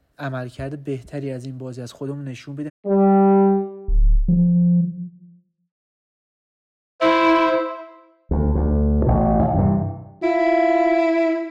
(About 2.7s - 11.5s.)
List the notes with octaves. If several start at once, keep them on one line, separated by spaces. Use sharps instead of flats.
G3
D1
F3
E4 C5 E5
D2
D2
A1 B2
D#2
G2 C3 E3
E4 F4